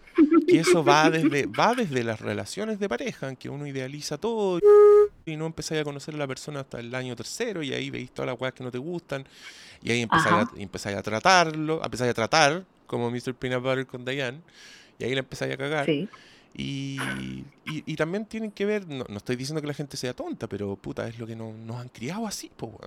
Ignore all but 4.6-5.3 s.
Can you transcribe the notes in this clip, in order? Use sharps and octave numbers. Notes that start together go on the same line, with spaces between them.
G#4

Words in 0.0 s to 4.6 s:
Que eso va desde, va desde las relaciones de pareja, en que uno idealiza todo